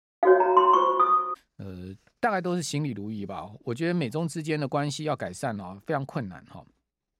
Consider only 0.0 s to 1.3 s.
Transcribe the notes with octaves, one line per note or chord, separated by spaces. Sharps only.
D#4 F#4 C#5 F5
A#5
C6
F4 C5 C#6
D#6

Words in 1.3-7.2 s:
呃，大概都是行礼如仪吧。我觉得美中之间的关系要改善啊，非常困难哈。